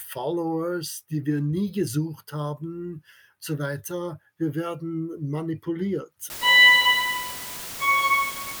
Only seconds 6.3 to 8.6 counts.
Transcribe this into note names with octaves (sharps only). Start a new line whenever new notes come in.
B5
C#6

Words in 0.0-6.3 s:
Followers, die wir nie gesucht haben, so weiter. Wir werden manipuliert.